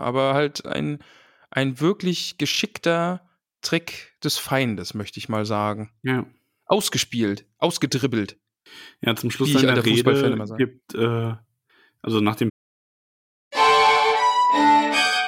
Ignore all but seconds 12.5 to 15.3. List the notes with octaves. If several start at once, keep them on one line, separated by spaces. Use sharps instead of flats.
A4 D5 F#5 G5 C6 C#6
B5
A3 D4 A#6
F#5 D6 D#6 G6 G#6